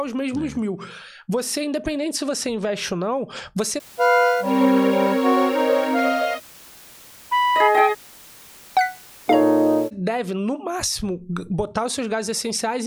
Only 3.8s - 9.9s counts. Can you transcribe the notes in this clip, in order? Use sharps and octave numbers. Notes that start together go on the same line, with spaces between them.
B4 F5
G3 C4 A#4 C#5
F#4
D#4
D#5 F5
B5
G#4 D#5
G#4 D#5 G5
F#5 F#6 B6
A#2 D#4 A4 C#5 F5 A#5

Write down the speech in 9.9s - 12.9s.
deve, no máximo, botar os seus gastos essenciais